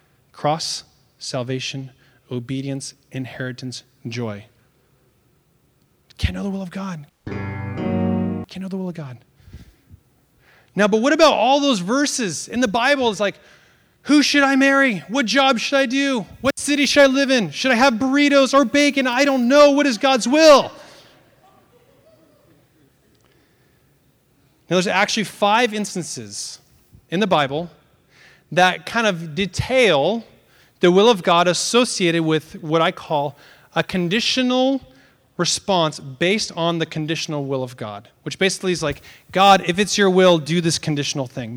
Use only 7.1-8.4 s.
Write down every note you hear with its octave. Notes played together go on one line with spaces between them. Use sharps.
G2 B2 G3
G2 D#3 F#3 G#3 A#3